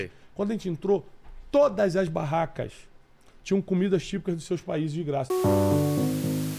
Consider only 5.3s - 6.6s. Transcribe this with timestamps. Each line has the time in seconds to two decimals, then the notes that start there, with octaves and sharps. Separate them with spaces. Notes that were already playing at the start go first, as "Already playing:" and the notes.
Already playing: F#4
5.44 G2
5.71 D3
5.97 G#1
6.23 G#1